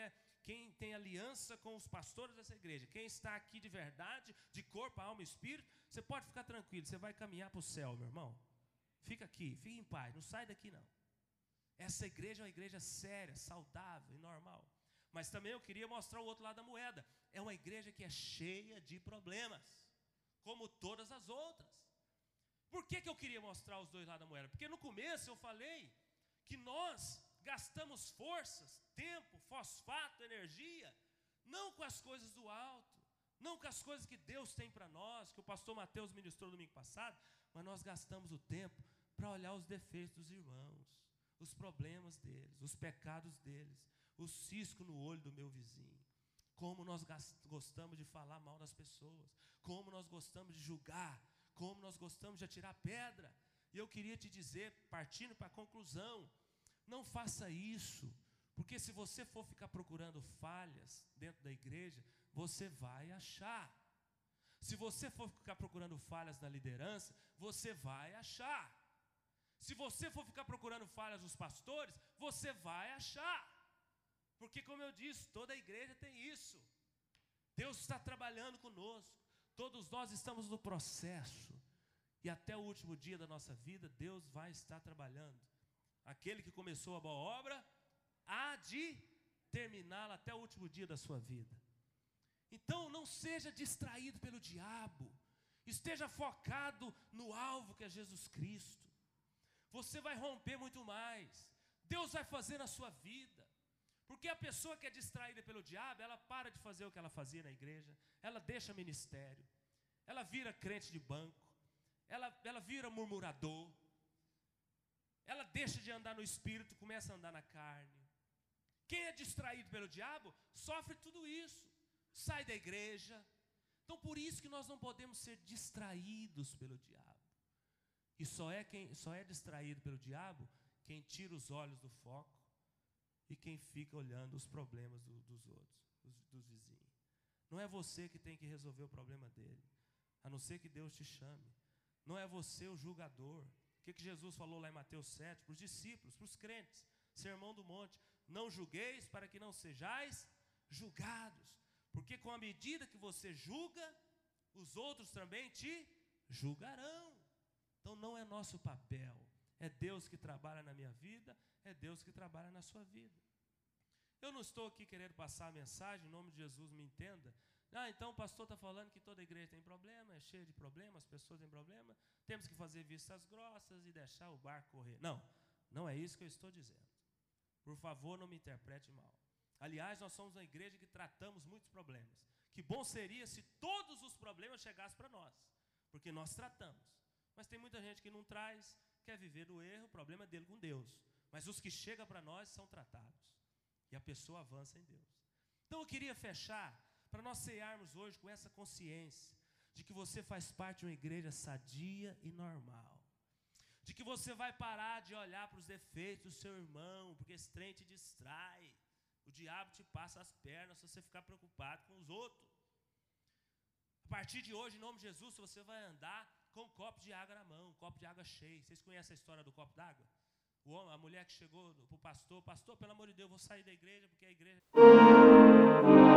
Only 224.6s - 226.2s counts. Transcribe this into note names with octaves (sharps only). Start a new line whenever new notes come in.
D#3 A3 A#3 C4 A#4
D3 G3 C4 D#4